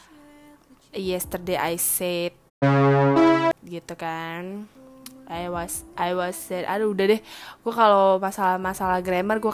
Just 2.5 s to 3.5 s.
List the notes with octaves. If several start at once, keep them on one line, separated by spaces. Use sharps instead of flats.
C#3
E4